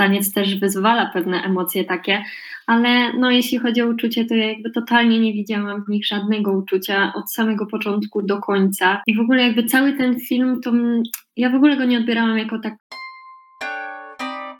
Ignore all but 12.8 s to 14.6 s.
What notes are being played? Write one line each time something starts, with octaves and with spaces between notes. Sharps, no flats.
C6
D4 A4 C#5 G5
C4 D#4 D5 B5